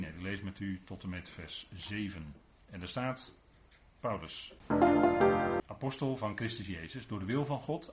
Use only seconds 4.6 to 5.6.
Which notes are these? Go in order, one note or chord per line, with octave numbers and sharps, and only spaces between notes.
F1 D4
F4
D4
F1
F4
F1 G4